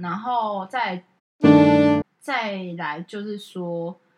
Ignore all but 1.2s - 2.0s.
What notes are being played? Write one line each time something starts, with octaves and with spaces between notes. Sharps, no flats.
G2 D#3 A3 D4